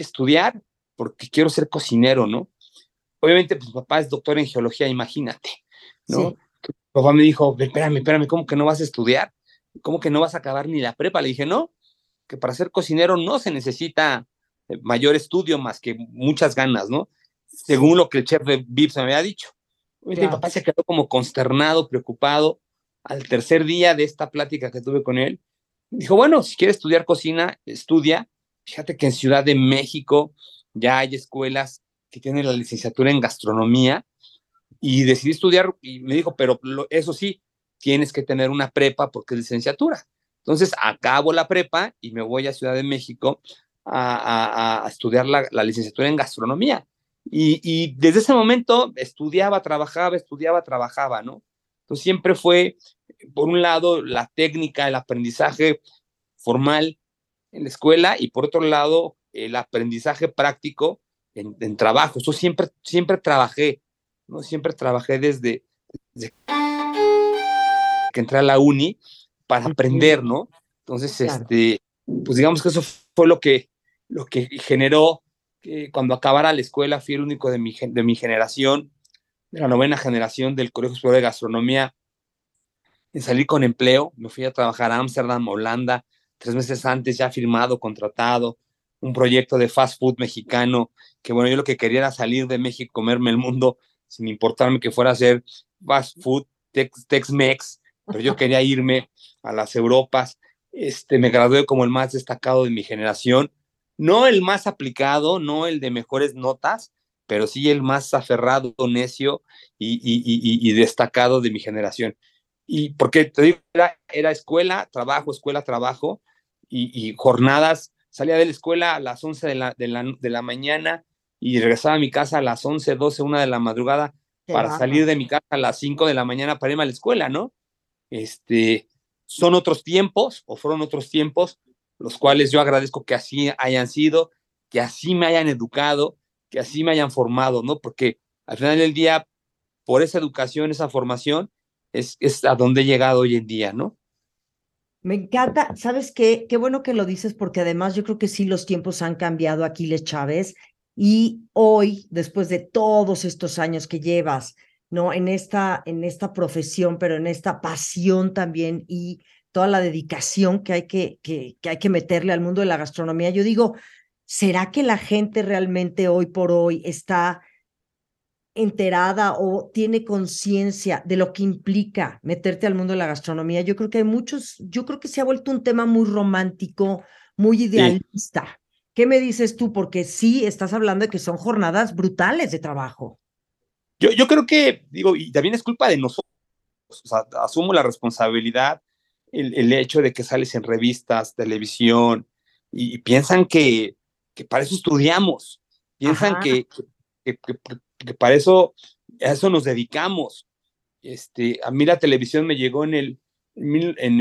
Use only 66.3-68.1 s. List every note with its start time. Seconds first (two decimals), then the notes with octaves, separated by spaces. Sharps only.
66.47 D4
66.93 G#4
67.34 G5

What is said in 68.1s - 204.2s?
que entré a la uni para aprender, ¿no? Entonces, este, pues digamos que eso fue lo que, lo que generó que cuando acabara la escuela fui el único de mi, de mi generación, de la novena generación del Colegio Superior de Gastronomía, salir con empleo. Me fui a trabajar a Ámsterdam, Holanda, tres meses antes ya firmado, contratado, un proyecto de fast food mexicano, que bueno, yo lo que quería era salir de México, comerme el mundo, sin importarme que fuera a hacer fast food, Tex-Mex, pero yo quería irme a las Europas. Este, me gradué como el más destacado de mi generación, no el más aplicado, no el de mejores notas, pero sí el más aferrado, necio y, y, destacado de mi generación. Y porque te digo, era, escuela, trabajo, escuela, trabajo, y, jornadas, salía de la escuela a las 11 de la, de la, de la mañana, y regresaba a mi casa a las 11, 12, 1 de la madrugada para salir de mi casa a las 5 de la mañana para irme a la escuela, ¿no? Este, son otros tiempos o fueron otros tiempos, los cuales yo agradezco que así hayan sido, que así me hayan educado, que así me hayan formado, ¿no? Porque al final del día, por esa educación, esa formación, es, es a donde he llegado hoy en día, ¿no? Me encanta, ¿sabes qué? Qué bueno que lo dices porque además yo creo que sí los tiempos han cambiado, Aquiles Chávez, y hoy, después de todos estos años que llevas, ¿no? En esta, en esta profesión, pero en esta pasión también y toda la dedicación que hay que, que, que hay que meterle al mundo de la gastronomía, yo digo, ¿será que la gente realmente hoy por hoy está enterada o tiene conciencia de lo que implica meterte al mundo de la gastronomía? Yo creo que hay muchos, yo creo que se ha vuelto un tema muy romántico, muy idealista. ¿Qué me dices tú? Porque sí estás hablando de que son jornadas brutales de trabajo. Yo, yo creo que, digo, y también es culpa de nosotros, o sea, asumo la responsabilidad, el, el hecho de que sales en revistas, televisión, y, piensan que, que, para eso estudiamos, piensan que, que, que, para eso, a eso nos dedicamos. Este, a mí la televisión me llegó en el, en